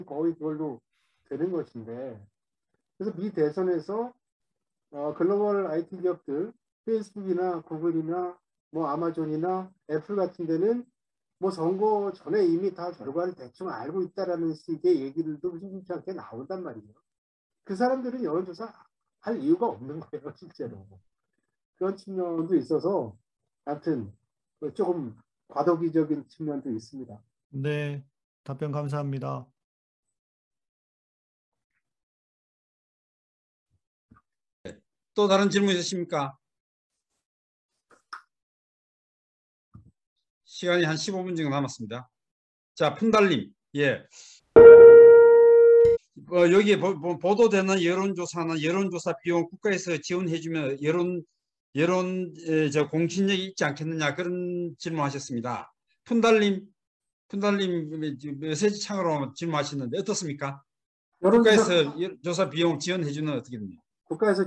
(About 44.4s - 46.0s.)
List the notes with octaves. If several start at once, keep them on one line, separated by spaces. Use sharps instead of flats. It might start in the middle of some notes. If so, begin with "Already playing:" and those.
A#4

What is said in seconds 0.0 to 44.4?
거의 그걸로 되는 것인데 그래서 미 대선에서 어, 글로벌 IT 기업들 페이스북이나 구글이나 뭐 아마존이나 애플 같은 데는 뭐 선거 전에 이미 다 결과를 대충 알고 있다라는 식의 얘기들도 심심치 않게 나온단 말이에요. 그 사람들은 여론조사 할 이유가 없는 거예요, 실제로. 그런 측면도 있어서, 하여튼, 조금 과도기적인 측면도 있습니다. 네, 답변 감사합니다. 또 다른 질문 있으십니까? 시간이 한 15분 정도 남았습니다. 자, 푼달님, 예.